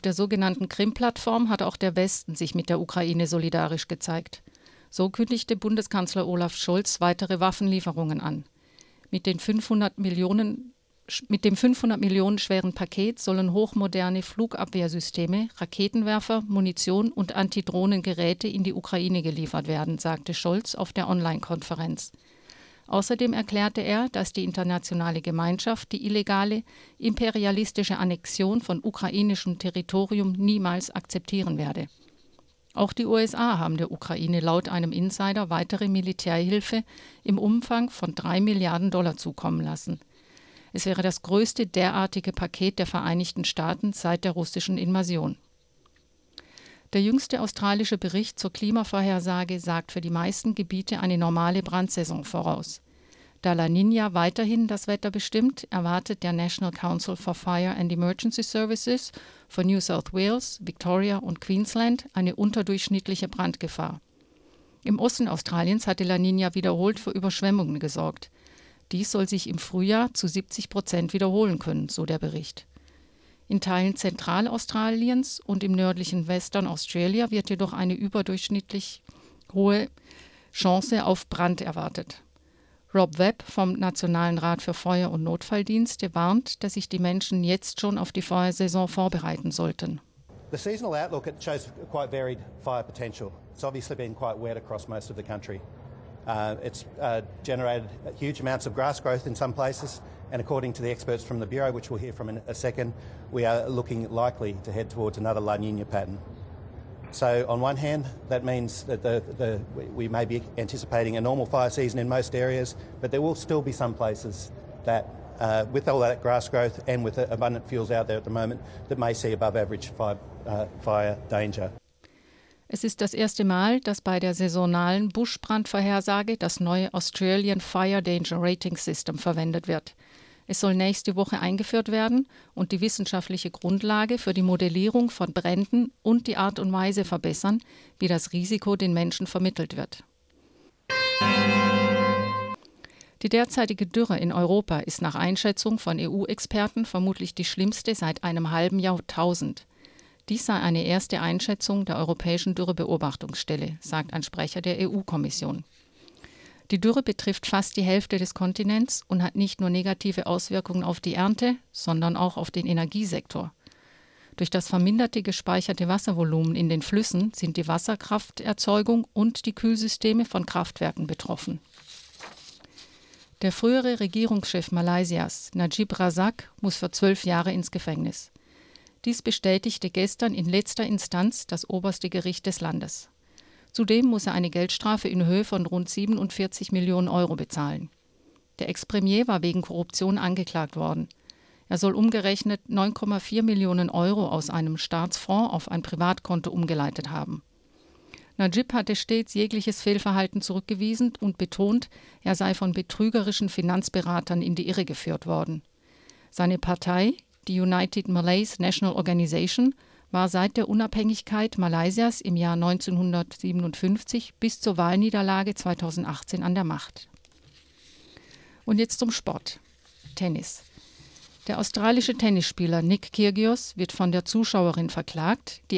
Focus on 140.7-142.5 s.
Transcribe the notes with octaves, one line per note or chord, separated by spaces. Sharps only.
C5
G#2 G3 B3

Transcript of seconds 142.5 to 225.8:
Die derzeitige Dürre in Europa ist nach Einschätzung von EU-Experten vermutlich die schlimmste seit einem halben Jahrtausend. Dies sei eine erste Einschätzung der Europäischen Dürrebeobachtungsstelle, sagt ein Sprecher der EU-Kommission. Die Dürre betrifft fast die Hälfte des Kontinents und hat nicht nur negative Auswirkungen auf die Ernte, sondern auch auf den Energiesektor. Durch das verminderte gespeicherte Wasservolumen in den Flüssen sind die Wasserkrafterzeugung und die Kühlsysteme von Kraftwerken betroffen. Der frühere Regierungschef Malaysias, Najib Razak, muss für zwölf Jahre ins Gefängnis. Dies bestätigte gestern in letzter Instanz das oberste Gericht des Landes. Zudem muss er eine Geldstrafe in Höhe von rund 47 Millionen Euro bezahlen. Der Ex-Premier war wegen Korruption angeklagt worden. Er soll umgerechnet 9,4 Millionen Euro aus einem Staatsfonds auf ein Privatkonto umgeleitet haben. Najib hatte stets jegliches Fehlverhalten zurückgewiesen und betont, er sei von betrügerischen Finanzberatern in die Irre geführt worden. Seine Partei, die United Malays National Organization war seit der Unabhängigkeit Malaysias im Jahr 1957 bis zur Wahlniederlage 2018 an der Macht. Und jetzt zum Sport. Tennis. Der australische Tennisspieler Nick Kyrgios wird von der Zuschauerin verklagt, die